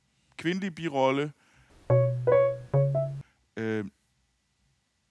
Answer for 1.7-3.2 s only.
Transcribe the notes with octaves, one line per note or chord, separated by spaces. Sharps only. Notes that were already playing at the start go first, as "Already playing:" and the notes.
B2 C#5
B4
C#5
C#3 C#5
E5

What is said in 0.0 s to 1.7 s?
kvindelig birolle,